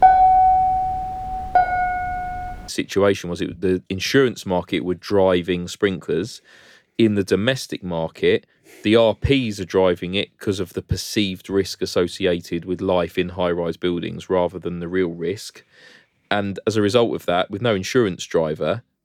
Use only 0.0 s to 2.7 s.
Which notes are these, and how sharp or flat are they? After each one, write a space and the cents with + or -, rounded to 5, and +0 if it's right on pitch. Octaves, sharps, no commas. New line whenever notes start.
F#5 +20
F#5 -30